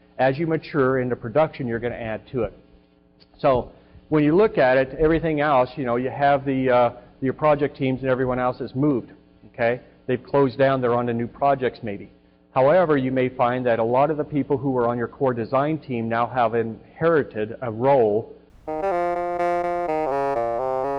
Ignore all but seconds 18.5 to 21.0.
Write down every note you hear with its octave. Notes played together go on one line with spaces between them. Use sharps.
D#3
G3
F3
F3
F3
F3
D#3
C3
C#3
A#2
C3
C#3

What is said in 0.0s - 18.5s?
As you mature into production, you're going to add to it. So when you look at it, everything else, you know, you have the, uh, your project teams and everyone else is moved. Okay? They've closed down, they're on to new projects maybe. However, you may find that a lot of the people who were on your core design team now have inherited a role,